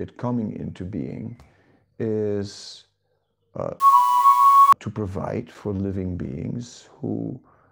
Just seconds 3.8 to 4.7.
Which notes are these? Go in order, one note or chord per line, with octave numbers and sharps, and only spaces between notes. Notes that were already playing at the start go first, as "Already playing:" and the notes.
C#6
B5
C#6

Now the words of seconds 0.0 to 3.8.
it coming into being, is uh,